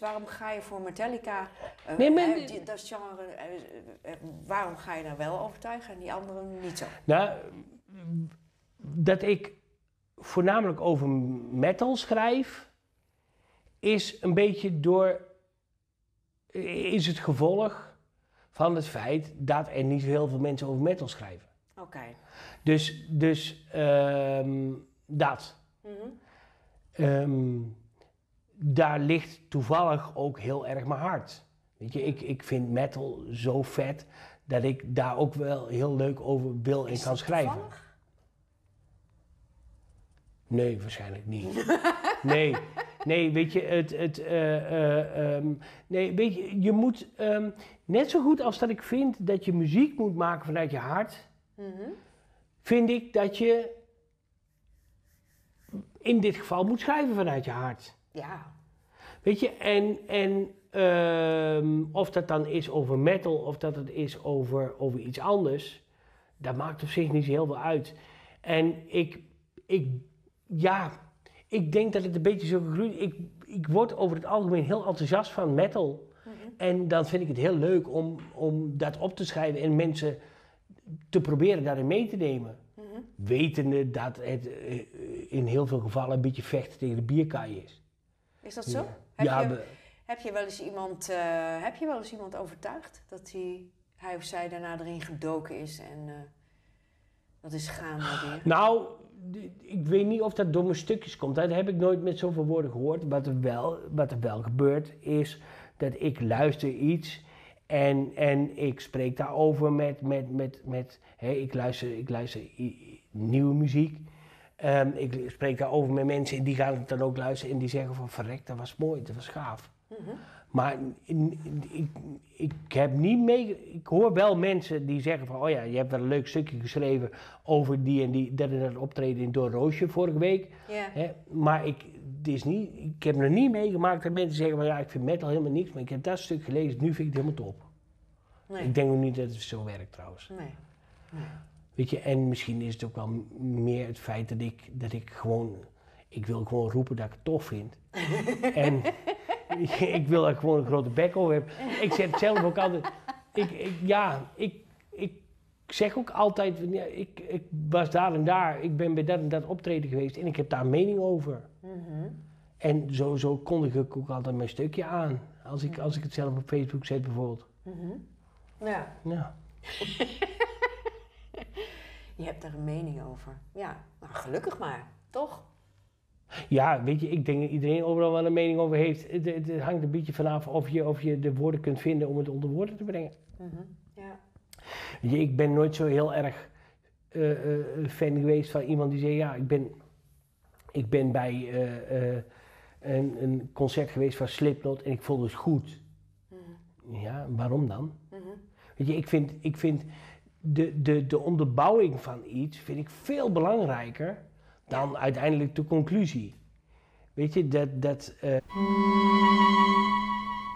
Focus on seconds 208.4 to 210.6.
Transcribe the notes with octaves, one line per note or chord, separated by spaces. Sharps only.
G3 G#3 B5 C#6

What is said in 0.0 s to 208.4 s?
Waarom ga je voor Metallica, Nee, maar- die- dat genre, waarom ga je daar wel overtuigen en die anderen niet zo? Nou, dat ik voornamelijk over metal schrijf, is een beetje door. is het gevolg van het feit dat er niet zo heel veel mensen over metal schrijven. Oké. Dus, dus ehm, dat. Mhm. Ehm, daar ligt toevallig ook heel erg mijn hart. Weet je, ik, ik vind metal zo vet dat ik daar ook wel heel leuk over wil en Is kan dat schrijven. toevallig? Nee, waarschijnlijk niet. Nee, nee, weet je, het, het, eh, eh, ehm, nee, weet je, je moet, ehm, net zo goed als dat ik vind dat je muziek moet maken vanuit je hart, Mhm. vind ik dat je in dit geval moet schrijven vanuit je hart. Ja. Weet je, en, en ehm, of dat dan is over metal of dat het is over, over iets anders, dat maakt op zich niet zo heel veel uit. En ik, ik, ja, ik denk dat het een beetje zo gegroeid Ik, ik word over het algemeen heel enthousiast van metal. En dan vind ik het heel leuk om, om dat op te schrijven en mensen te proberen daarin mee te nemen. Wetende dat het eh, in heel veel gevallen een beetje vechten tegen de bierkaai is. Is dat zo? Ja. Heb, Ja, je, heb je wel eens iemand, eh, heb je wel eens iemand overtuigd dat hij, hij of zij daarna erin gedoken is en eh, dat is gaande weer? Nou, ik weet niet of dat door mijn stukjes komt. Dat heb ik nooit met zoveel woorden gehoord. Wat er wel, wat er wel gebeurt is dat ik luister iets en, en ik spreek daarover met, met, met, met hè, ik luister, ik luister nieuwe muziek. Ehm, ik spreek daarover met mensen en die gaan het dan ook luisteren en die zeggen van verrek, dat was mooi, dat was gaaf. In- in- ik, ik heb niet mee. Ik hoor wel mensen die zeggen van, oh ja, je hebt wel een leuk stukje geschreven over die en die, dat en dat optreden in Door Roosje vorige week. Ja. Hè? Maar ik, het is niet, ik heb nog niet meegemaakt dat mensen zeggen van, ja, ik vind metal helemaal niks, maar ik heb dat stuk gelezen, nu vind ik het helemaal top. Nee. Ik denk ook niet dat het zo werkt trouwens. Nee. Weet je, en misschien is het ook wel meer het feit dat ik, dat ik gewoon, ik wil gewoon roepen dat ik het tof vind. en ik wil er gewoon een grote bek over hebben. Ik zeg het zelf ook altijd, ik, ik, ja, ik, ik zeg ook altijd, ik, ik was daar en daar, ik ben bij dat en dat optreden geweest en ik heb daar een mening over. En zo, zo kondig ik ook altijd mijn stukje aan, als ik, als ik het zelf op Facebook zet bijvoorbeeld. Ja. Ja. Je hebt daar een mening over. Ja, nou gelukkig maar, toch? Ja, weet je, ik denk dat iedereen overal wel een mening over heeft. Het, het- het hangt een beetje vanaf of je, of je de woorden kunt vinden om het onder woorden te brengen. Ja. Weet je, ik ben nooit zo heel erg eh, eh, fan geweest van iemand die zei, ja, ik ben, ik ben bij eh, een, een concert geweest van Slipknot en ik voelde het goed. Ja, waarom dan? Weet je, ik vind, ik vind de, de, de onderbouwing van iets vind ik veel belangrijker dan uiteindelijk de conclusie. Weet je, dat, dat, eh,